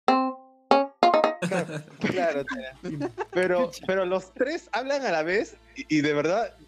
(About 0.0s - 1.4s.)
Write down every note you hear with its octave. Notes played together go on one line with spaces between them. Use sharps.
C4
C#4
F4
D#4
D#4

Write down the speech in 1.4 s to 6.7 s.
Claro, Pero, pero los tres hablan a la vez y, y de verdad,